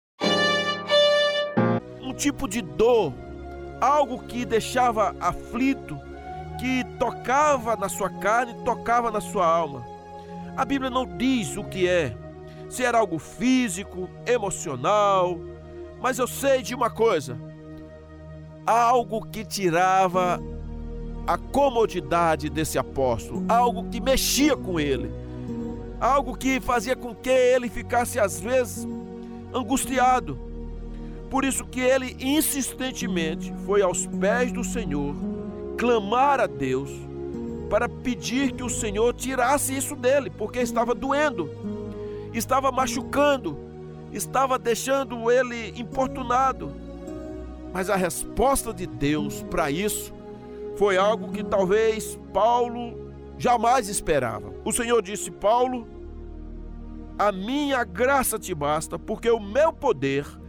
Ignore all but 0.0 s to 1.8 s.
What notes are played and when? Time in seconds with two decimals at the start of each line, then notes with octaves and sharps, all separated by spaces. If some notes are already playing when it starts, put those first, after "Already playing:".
0.21 G2 F3 G#3 D#4 G4 D5
0.89 D5
1.57 A#2 F3 G#3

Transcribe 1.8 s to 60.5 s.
um tipo de dor, algo que deixava aflito, que tocava na sua carne, tocava na sua alma. A Bíblia não diz o que é, se era algo físico, emocional, mas eu sei de uma coisa: algo que tirava a comodidade desse apóstolo, algo que mexia com ele, algo que fazia com que ele ficasse às vezes angustiado. Por isso que ele insistentemente foi aos pés do Senhor, clamar a Deus para pedir que o Senhor tirasse isso dele, porque estava doendo, estava machucando, estava deixando ele importunado. Mas a resposta de Deus para isso foi algo que talvez Paulo jamais esperava. O Senhor disse: Paulo, a minha graça te basta, porque o meu poder